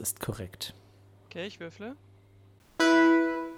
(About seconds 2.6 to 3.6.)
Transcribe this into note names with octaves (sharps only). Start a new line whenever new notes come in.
E4 B4